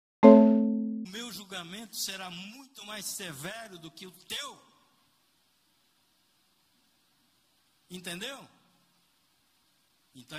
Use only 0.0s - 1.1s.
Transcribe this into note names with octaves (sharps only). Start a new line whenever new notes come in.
A3 C4 A4 C#5 E5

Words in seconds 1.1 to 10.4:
meu julgamento será muito mais severo do que o teu. Entendeu? Então